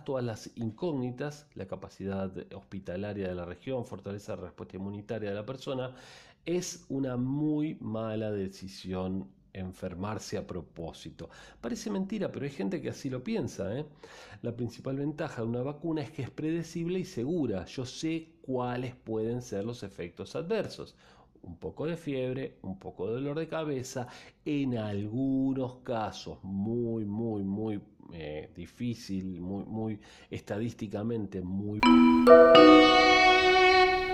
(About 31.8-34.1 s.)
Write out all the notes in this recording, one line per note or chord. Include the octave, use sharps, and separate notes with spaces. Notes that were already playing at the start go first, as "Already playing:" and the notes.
B3 E4
B4 C5 E5 D6
D#4 F#4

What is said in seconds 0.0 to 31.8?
todas las incógnitas, la capacidad hospitalaria de la región, fortaleza de respuesta inmunitaria de la persona, es una muy mala decisión enfermarse a propósito. Parece mentira, pero hay gente que así lo piensa. ¿eh? La principal ventaja de una vacuna es que es predecible y segura. Yo sé cuáles pueden ser los efectos adversos. Un poco de fiebre, un poco de dolor de cabeza, en algunos casos muy, muy, muy eh, difícil, muy, muy estadísticamente muy